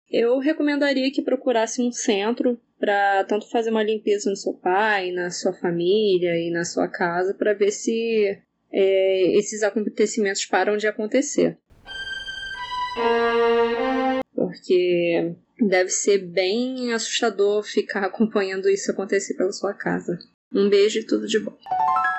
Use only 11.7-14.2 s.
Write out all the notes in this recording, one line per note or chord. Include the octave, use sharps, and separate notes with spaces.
G6
B5
A#3
C4